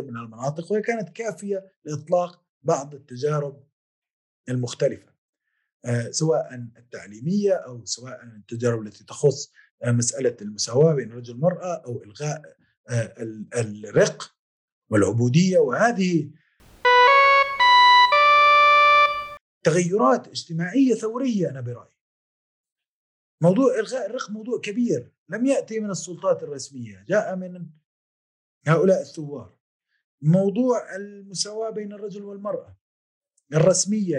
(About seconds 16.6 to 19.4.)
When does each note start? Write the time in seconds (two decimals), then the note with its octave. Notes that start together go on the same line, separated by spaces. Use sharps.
16.85 B4
17.07 C#5
17.60 B5
18.12 D5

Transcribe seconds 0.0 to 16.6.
من المناطق وهي كانت كافية لإطلاق بعض التجارب المختلفة آه، سواء التعليمية أو سواء التجارب التي تخص آه، مسألة المساواة بين الرجل والمراه أو إلغاء الرق والعبودية. وهذه